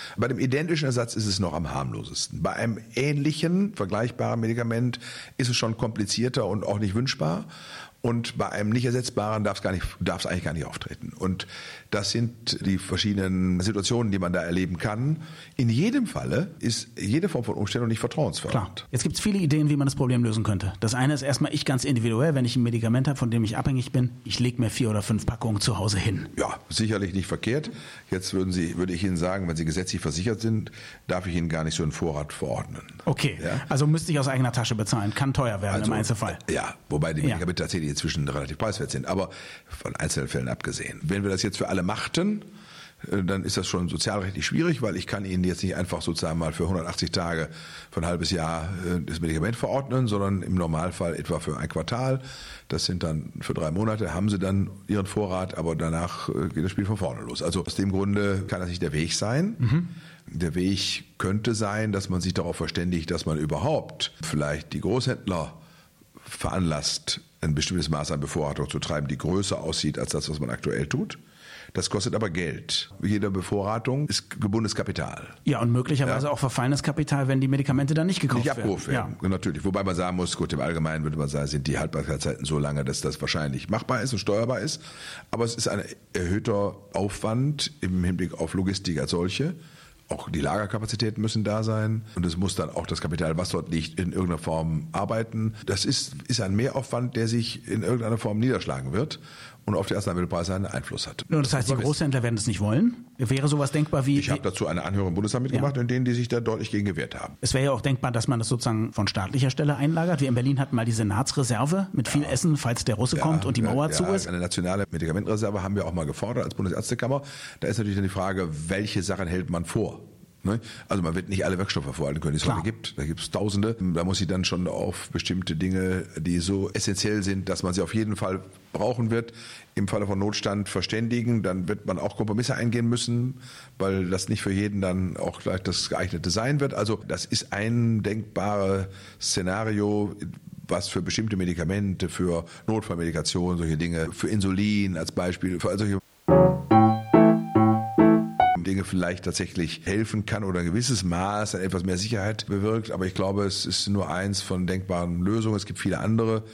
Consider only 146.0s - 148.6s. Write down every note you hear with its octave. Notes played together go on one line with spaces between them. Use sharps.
E2 C#3 F#3 C#4
A2 G5
E3 A3 E4
A2
E3 A3 E4
F#5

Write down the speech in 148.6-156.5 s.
Dinge vielleicht tatsächlich helfen kann oder ein gewisses Maß an etwas mehr Sicherheit bewirkt. Aber ich glaube, es ist nur eins von denkbaren Lösungen. Es gibt viele andere.